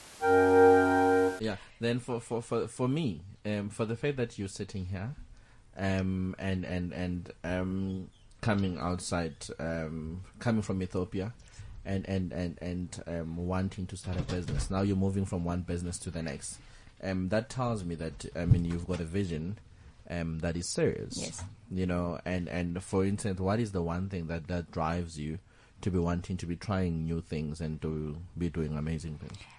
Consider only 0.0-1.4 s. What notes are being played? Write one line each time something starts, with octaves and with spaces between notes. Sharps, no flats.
F#2 A#4 G5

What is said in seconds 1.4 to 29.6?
Yeah. Then for for for for me, um, for the fact that you're sitting here, um, and and and um, coming outside, um, coming from Ethiopia, and and and and um, wanting to start a business. Now you're moving from one business to the next. Um, that tells me that I mean you've got a vision. Um, that is serious. Yes. You know, and and for instance, what is the one thing that that drives you to be wanting to be trying new things and to be doing amazing things?